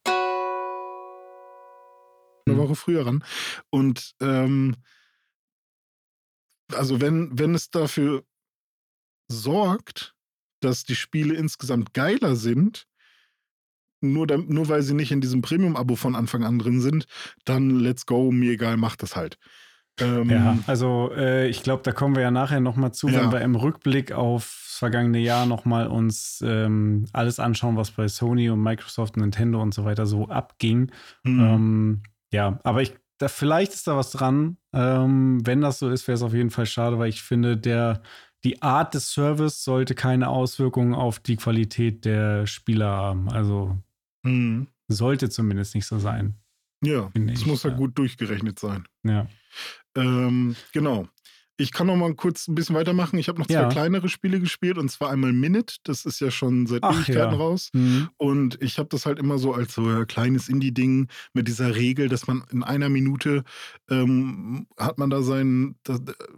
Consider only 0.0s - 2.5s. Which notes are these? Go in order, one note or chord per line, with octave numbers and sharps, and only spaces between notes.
F#4 B4 C#5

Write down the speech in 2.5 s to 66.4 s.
du eine mhm. Woche früher ran. Und ähm, also wenn, wenn es dafür sorgt, dass die Spiele insgesamt geiler sind, nur, nur weil sie nicht in diesem Premium-Abo von Anfang an drin sind, dann let's go, mir egal, mach das halt. Ähm, ja, also äh, ich glaube, da kommen wir ja nachher nochmal zu, ja. wenn wir im Rückblick aufs vergangene Jahr nochmal uns ähm, alles anschauen, was bei Sony und Microsoft und Nintendo und so weiter so abging. Mhm. Ähm, ja, aber ich, da, vielleicht ist da was dran. Ähm, wenn das so ist, wäre es auf jeden Fall schade, weil ich finde, der die Art des Service sollte keine Auswirkungen auf die Qualität der Spieler haben. Also mhm. sollte zumindest nicht so sein. Ja, es muss halt ja. gut durchgerechnet sein. Ja. Ähm, genau. Ich kann noch mal kurz ein bisschen weitermachen. Ich habe noch zwei ja. kleinere Spiele gespielt und zwar einmal Minute. Das ist ja schon seit Ach, Ewigkeiten ja. raus. Mhm. Und ich habe das halt immer so als so ein kleines Indie-Ding mit dieser Regel, dass man in einer Minute ähm, hat man da sein, das,